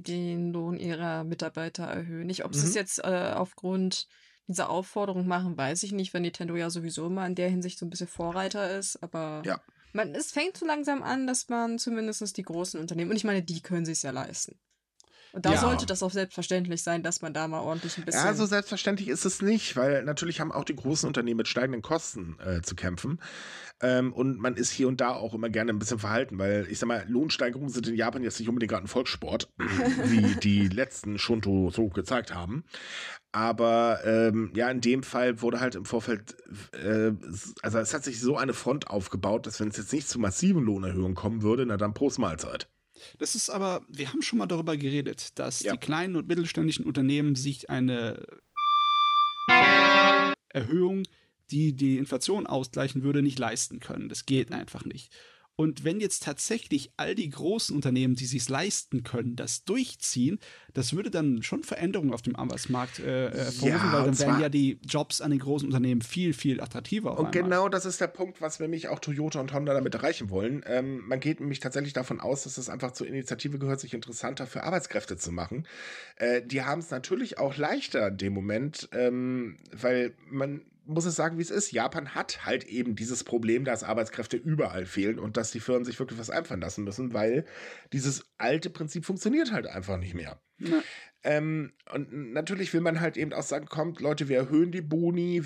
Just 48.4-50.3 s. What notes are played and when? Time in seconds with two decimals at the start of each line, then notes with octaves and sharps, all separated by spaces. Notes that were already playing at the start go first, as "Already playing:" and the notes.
48.57 D6
49.49 B3 F4
49.62 G3 C#4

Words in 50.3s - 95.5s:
Erhöhung, die die Inflation ausgleichen würde, nicht leisten können. Das geht einfach nicht. Und wenn jetzt tatsächlich all die großen Unternehmen, die sich leisten können, das durchziehen, das würde dann schon Veränderungen auf dem Arbeitsmarkt äh, hervorrufen, ja, weil dann wären ja die Jobs an den großen Unternehmen viel, viel attraktiver. Und genau das ist der Punkt, was nämlich auch Toyota und Honda damit erreichen wollen. Ähm, man geht nämlich tatsächlich davon aus, dass es einfach zur Initiative gehört, sich interessanter für Arbeitskräfte zu machen. Äh, die haben es natürlich auch leichter in dem Moment, ähm, weil man muss es sagen, wie es ist. Japan hat halt eben dieses Problem, dass Arbeitskräfte überall fehlen und dass die Firmen sich wirklich was einfallen lassen müssen, weil dieses alte Prinzip funktioniert halt einfach nicht mehr. Ähm, und natürlich will man halt eben auch sagen, kommt, Leute, wir erhöhen die Boni,